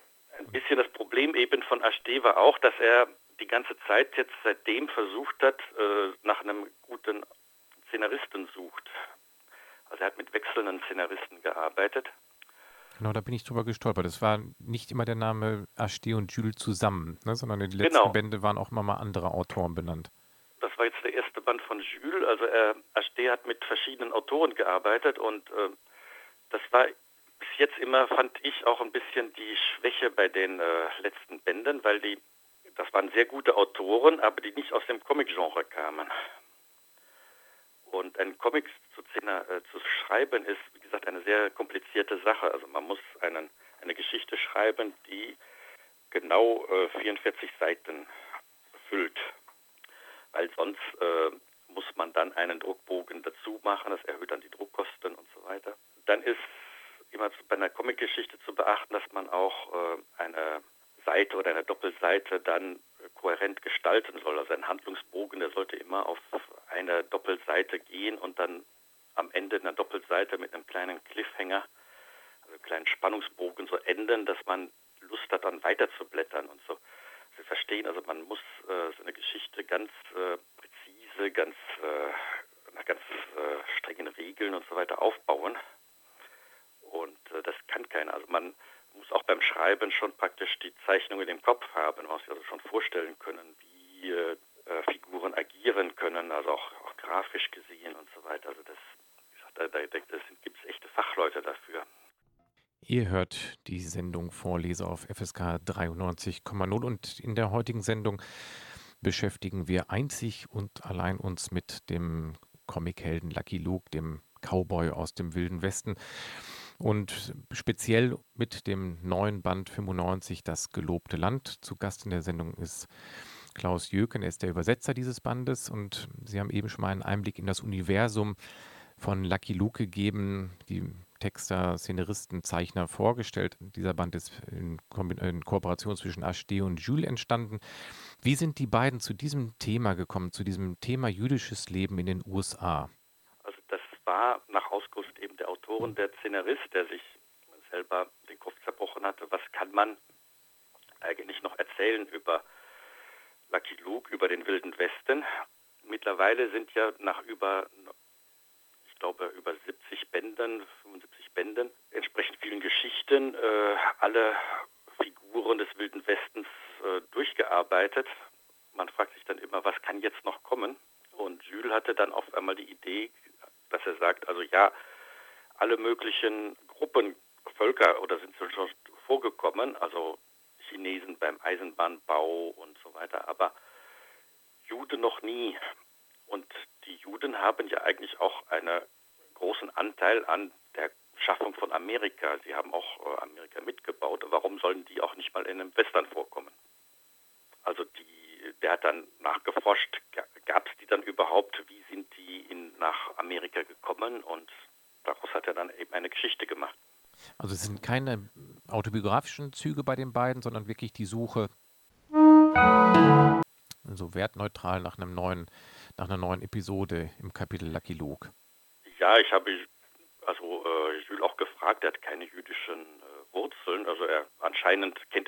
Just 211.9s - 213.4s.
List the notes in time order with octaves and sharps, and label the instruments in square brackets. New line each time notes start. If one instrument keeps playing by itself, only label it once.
[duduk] D#4
[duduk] F#3 [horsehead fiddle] A3 B4 [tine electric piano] F#5 D#6
[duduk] D3 [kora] E3